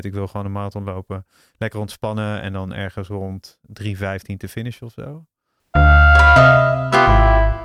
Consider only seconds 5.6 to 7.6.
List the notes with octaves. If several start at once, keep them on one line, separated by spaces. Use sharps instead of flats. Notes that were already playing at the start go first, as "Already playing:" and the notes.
D2 F5
C#5 B5
C3 D#5 E5
B3 F4 G4 E5
G#1 E4